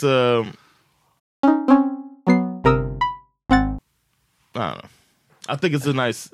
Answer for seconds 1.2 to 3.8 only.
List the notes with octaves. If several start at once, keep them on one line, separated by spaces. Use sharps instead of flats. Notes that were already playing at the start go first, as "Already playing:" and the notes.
C#4 D#4
C4 C#4
F#3 B3 C7
G1 C3 A#4 D#6 E6
B5
G#1 C4 F#5 A6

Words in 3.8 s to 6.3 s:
I don't know. I think it's a nice.